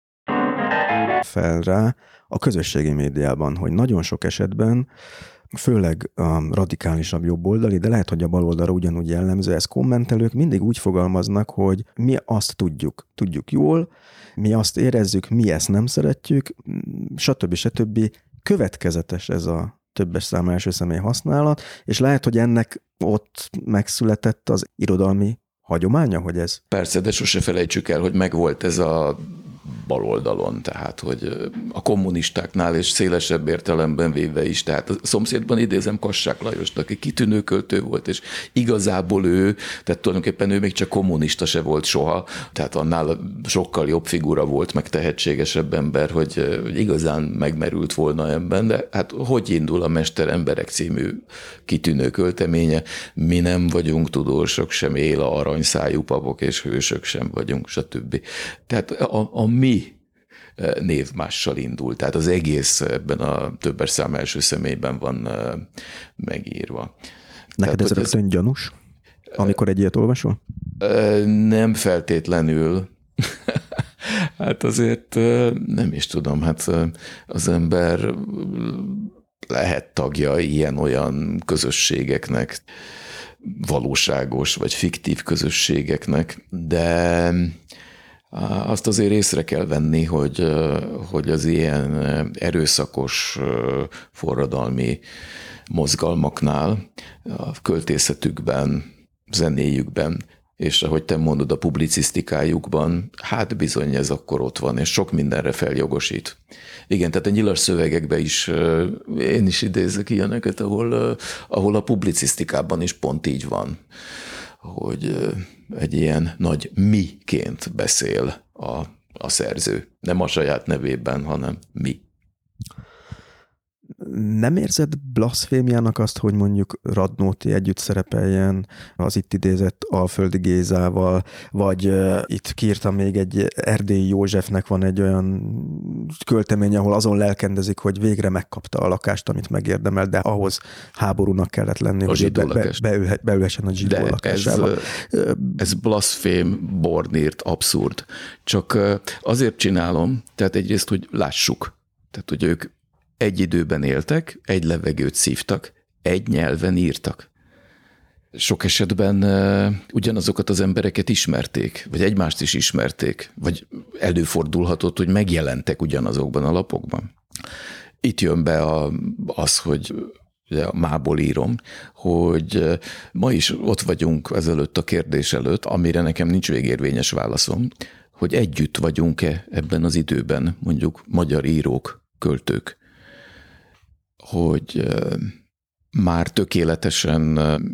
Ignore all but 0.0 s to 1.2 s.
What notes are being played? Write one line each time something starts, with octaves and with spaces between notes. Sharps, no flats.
D3 F#3 G#3 B3 C4
G#3 A#3 C4
A#4 B4 D5 D#5 G5 A5
A2 A4 F5 G#5
F#4 D5 E5 F#5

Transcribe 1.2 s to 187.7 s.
fel rá a közösségi médiában, hogy nagyon sok esetben, főleg a radikálisabb jobboldali, de lehet, hogy a baloldalra ugyanúgy jellemző, ez kommentelők mindig úgy fogalmaznak, hogy mi azt tudjuk, tudjuk jól, mi azt érezzük, mi ezt nem szeretjük, stb. stb. Következetes ez a többes szám első személy használat, és lehet, hogy ennek ott megszületett az irodalmi hagyománya, hogy ez? Persze, de sose felejtsük el, hogy megvolt ez a baloldalon, tehát hogy a kommunistáknál és szélesebb értelemben véve is, tehát a szomszédban idézem Kassák Lajost, aki kitűnő költő volt, és igazából ő, tehát tulajdonképpen ő még csak kommunista se volt soha, tehát annál sokkal jobb figura volt, meg tehetségesebb ember, hogy, hogy igazán megmerült volna ebben, de hát hogy indul a Mester Emberek című kitűnő költeménye, mi nem vagyunk tudósok, sem él a aranyszájú papok, és hősök sem vagyunk, stb. Tehát a, a mi eh, névmással indul. Tehát az egész ebben a többes szám első személyben van eh, megírva. Neked Tehát, ez rögtön ez, gyanús, amikor egy ilyet olvasol? Eh, nem feltétlenül. hát azért nem is tudom, hát az ember lehet tagja ilyen-olyan közösségeknek, valóságos vagy fiktív közösségeknek, de azt azért észre kell venni, hogy, hogy az ilyen erőszakos forradalmi mozgalmaknál, a költészetükben, zenéjükben, és ahogy te mondod, a publicisztikájukban, hát bizony ez akkor ott van, és sok mindenre feljogosít. Igen, tehát a nyilas szövegekben is én is idézek ilyeneket, ahol, ahol a publicisztikában is pont így van, hogy egy ilyen nagy miként beszél a, a szerző. Nem a saját nevében, hanem mi. Nem érzed blaszfémiának azt, hogy mondjuk Radnóti együtt szerepeljen az itt idézett Alföldi Gézával, vagy uh, itt kiírtam még egy Erdélyi Józsefnek van egy olyan költemény, ahol azon lelkendezik, hogy végre megkapta a lakást, amit megérdemel, de ahhoz háborúnak kellett lenni, a hogy be, be, beülhe, beülhessen a zsidó de lakásába. Ez, ez blaszfém, bornírt, abszurd. Csak azért csinálom, tehát egyrészt, hogy lássuk. Tehát, hogy ők egy időben éltek, egy levegőt szívtak, egy nyelven írtak. Sok esetben ugyanazokat az embereket ismerték, vagy egymást is ismerték, vagy előfordulhatott, hogy megjelentek ugyanazokban a lapokban. Itt jön be a, az, hogy a mából írom, hogy ma is ott vagyunk ezelőtt a kérdés előtt, amire nekem nincs végérvényes válaszom, hogy együtt vagyunk-e ebben az időben mondjuk magyar írók, költők hogy már tökéletesen